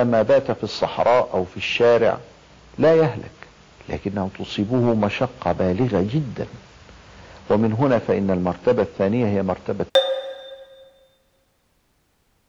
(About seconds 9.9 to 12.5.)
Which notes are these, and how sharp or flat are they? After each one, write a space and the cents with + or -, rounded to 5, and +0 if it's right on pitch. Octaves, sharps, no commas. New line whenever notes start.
C5 +45